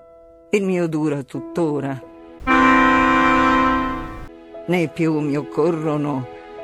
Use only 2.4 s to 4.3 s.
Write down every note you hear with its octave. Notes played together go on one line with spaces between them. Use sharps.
D3 E3 C4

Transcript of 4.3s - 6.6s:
né più mi occorrono